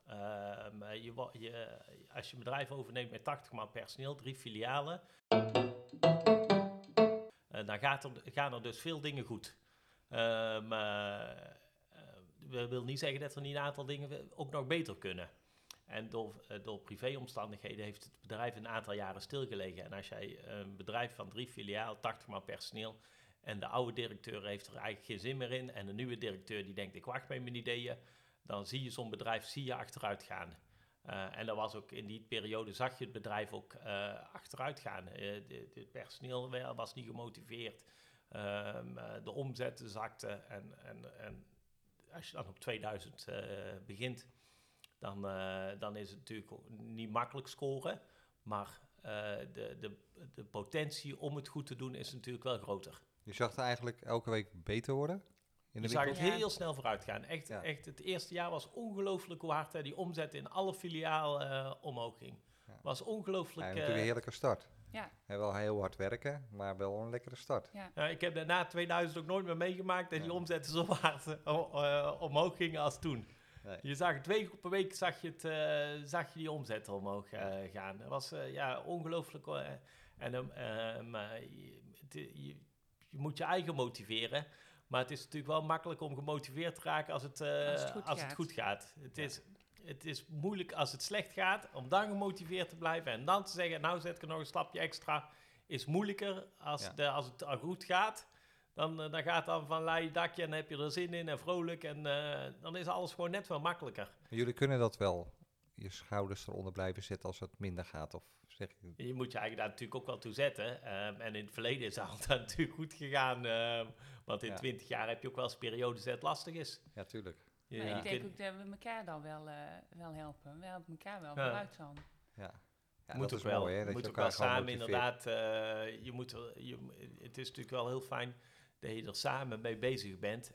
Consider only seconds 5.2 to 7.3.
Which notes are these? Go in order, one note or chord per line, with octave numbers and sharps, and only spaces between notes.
A2
B2
E3
A3
G3
A3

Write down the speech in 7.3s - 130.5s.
eh, dan gaat er, gaan er dus veel dingen goed. Eh, we wil niet zeggen dat er niet een aantal dingen ook nog beter kunnen. En door, door privéomstandigheden heeft het bedrijf een aantal jaren stilgelegen. En als jij een bedrijf van drie filialen, 80 man personeel, en de oude directeur heeft er eigenlijk geen zin meer in. En de nieuwe directeur die denkt, ik wacht met mijn ideeën. Dan zie je zo'n bedrijf zie je achteruit gaan. Eh, en dat was ook in die periode zag je het bedrijf ook eh, achteruit gaan. Eh, Het personeel wa- was niet gemotiveerd. Ehm, eh, de omzetten zakten. En, en, en als je dan op 2000 eh, begint, dan, dan is het natuurlijk niet makkelijk scoren. Maar de, de, de potentie om het goed te doen is natuurlijk wel groter. Je zag het eigenlijk elke week beter worden? In Je de zag winkel? het heel snel vooruit gaan. Echt, Ja. echt, het eerste jaar was ongelooflijk hoe hard hè, die omzet in alle filiaal eh, omhoog ging. Ja. Was Ja, ongelooflijk. natuurlijk een eh, heerlijke start. Ja, Hè, wel heel hard werken, maar wel een lekkere start. ja. ja, ik heb daarna 2000 ook nooit meer meegemaakt dat die Ja. omzetten zo hard eh, eh, omhoog gingen als toen. Nee. Je zag twee keer per week zag je, het, eh, zag je die omzet omhoog eh, gaan. Dat was eh, ja, ongelooflijk. hoor. En, eh, eh, maar je, je, moet je eigen motiveren. Maar het is natuurlijk wel makkelijk om gemotiveerd te raken als het, eh, Als het goed als het gaat. goed gaat. Het, is, het is moeilijk als het slecht gaat om dan gemotiveerd te blijven. En dan te zeggen, nou zet ik er nog een stapje extra. Is moeilijker als, Ja. de, als het al goed gaat. Dan, eh, dan gaat het dan van lei dakje en dan heb je er zin in en vrolijk. En eh, dan is alles gewoon net wel makkelijker. Jullie kunnen dat wel, je schouders eronder blijven zitten als het minder gaat? Of zeg je... Je moet je eigenlijk daar natuurlijk ook wel toe zetten. Ehm, en in het verleden is altijd natuurlijk goed gegaan. ehm, want in Ja. twintig jaar heb je ook wel eens periodes dat het lastig is. Ja, tuurlijk. Je, Maar ik denk ook dat we elkaar dan wel, eh, wel helpen. We helpen elkaar wel Ja. vooruit dan. Ja. Ja, moet dat ook is wel. mooi, hè? Dat moet je ook wel samen inderdaad. eh, je moet, je, het is natuurlijk wel heel fijn dat je er samen mee bezig bent.